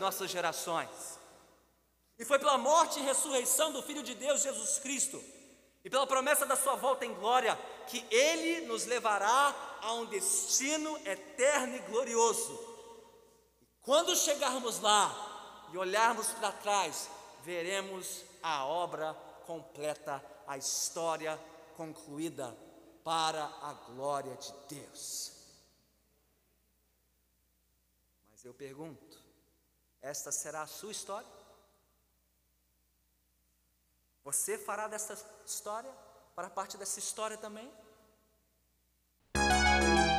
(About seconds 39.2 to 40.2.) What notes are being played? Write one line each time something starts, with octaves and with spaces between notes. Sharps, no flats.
C#2 G#5
C#2 F#5
C#2 G#5
E3 G#5
G5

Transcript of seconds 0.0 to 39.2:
nossas gerações. E foi pela morte e ressurreição do Filho de Deus, Jesus Cristo, e pela promessa da Sua volta em glória, que Ele nos levará a um destino eterno e glorioso. E quando chegarmos lá e olharmos para trás, veremos a obra completa, a história concluída para a glória de Deus. Mas eu pergunto: esta será a sua história? Você fará dessa história, para parte dessa história também?